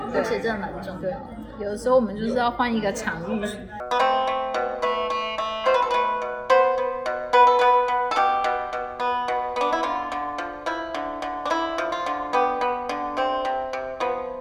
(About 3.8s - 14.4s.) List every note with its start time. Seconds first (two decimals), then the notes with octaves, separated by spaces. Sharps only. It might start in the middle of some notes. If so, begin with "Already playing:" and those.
Already playing: B2
3.91 B3
3.99 A3 C4
4.27 A3
4.54 B2
4.82 A3 B4
5.10 A3
5.38 A3
5.66 B2 C5
5.74 B4
5.82 A4
5.91 A3 B4
6.22 B2
6.50 B3 C5
6.78 B3
7.06 B2
7.33 B3 B4
7.47 A4
7.59 B3 B4
7.88 B3
8.11 A4
8.16 B2 G4
8.44 B2
8.73 B2
9.00 B3
9.28 B2
9.56 B3 D4
9.73 E4
9.83 D3 F4
10.12 D3
10.38 F3
10.66 F3 E4
10.94 D3
11.22 D3
11.45 D4
11.50 D3 E4
11.78 F3
11.92 F4
12.06 D3
12.33 B3 G4
12.61 B3
12.89 D3
13.17 C3 C4
13.45 C3
13.73 C3
14.00 F3 B3